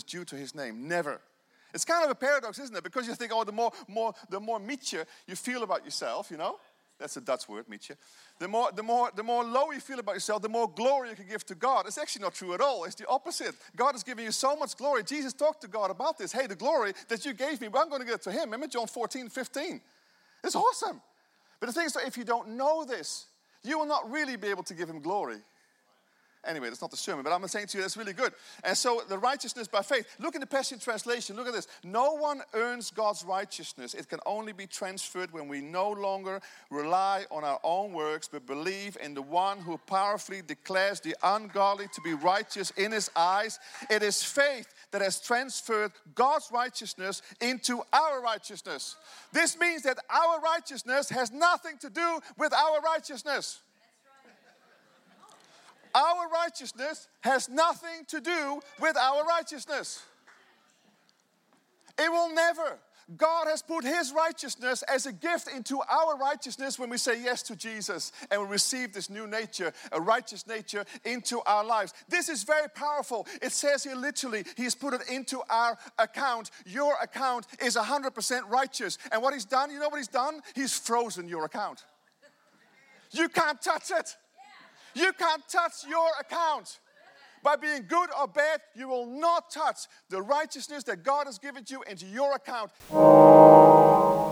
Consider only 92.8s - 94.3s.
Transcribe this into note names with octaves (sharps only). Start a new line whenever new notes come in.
D#3 E3 F#3 G#3 D#4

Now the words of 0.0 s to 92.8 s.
due to his name. Never. It's kind of a paradox, isn't it? Because you think, oh, the more, more, the more mietje you feel about yourself, you know, that's a Dutch word, mietje. The more, the, more, the more low you feel about yourself, the more glory you can give to God. It's actually not true at all. It's the opposite. God is giving you so much glory. Jesus talked to God about this. Hey, the glory that you gave me, but I'm going to give it to Him. Remember John 14, 15. It's awesome. But the thing is, if you don't know this, you will not really be able to give Him glory. Anyway, that's not the sermon, but I'm saying to you that's really good. And so the righteousness by faith. Look in the Passion Translation. Look at this. No one earns God's righteousness. It can only be transferred when we no longer rely on our own works, but believe in the one who powerfully declares the ungodly to be righteous in his eyes. It is faith that has transferred God's righteousness into our righteousness. This means that our righteousness has nothing to do with our righteousness. Our righteousness has nothing to do with our righteousness. It will never. God has put His righteousness as a gift into our righteousness when we say yes to Jesus and we receive this new nature, a righteous nature, into our lives. This is very powerful. It says here literally, He's put it into our account. Your account is 100% righteous. And what He's done, you know what He's done? He's frozen your account. You can't touch it. You can't touch your account. By being good or bad, you will not touch the righteousness that God has given you into your account.